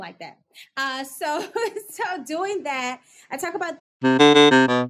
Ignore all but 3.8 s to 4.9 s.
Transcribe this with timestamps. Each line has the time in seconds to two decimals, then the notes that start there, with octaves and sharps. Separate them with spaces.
4.03 C3
4.19 D3
4.35 D3
4.51 C3
4.68 B2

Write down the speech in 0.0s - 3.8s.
like that? Uh, so, so doing that, I talk about